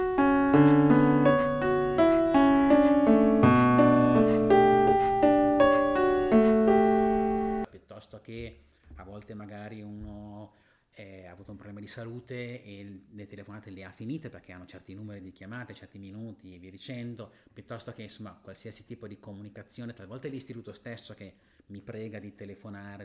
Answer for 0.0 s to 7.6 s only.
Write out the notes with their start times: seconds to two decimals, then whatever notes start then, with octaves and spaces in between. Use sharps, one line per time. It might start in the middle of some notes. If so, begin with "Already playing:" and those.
Already playing: F#4
0.18 C#4
0.54 D3
0.90 B3
1.25 C#5
1.62 F#4
1.98 E4
2.34 C#4
2.70 D4
3.07 A3
3.43 B2
3.78 D4
4.15 A3
4.50 G4
4.87 G4
5.23 D4
5.60 C#5
5.95 F#4
6.32 A3
6.68 G4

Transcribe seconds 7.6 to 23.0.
piuttosto che a volte magari uno eh, ha avuto un problema di salute e le telefonate le ha finite perché hanno certi numeri di chiamate, certi minuti e via dicendo, piuttosto che insomma qualsiasi tipo di comunicazione, talvolta è l'istituto stesso che mi prega di telefonare,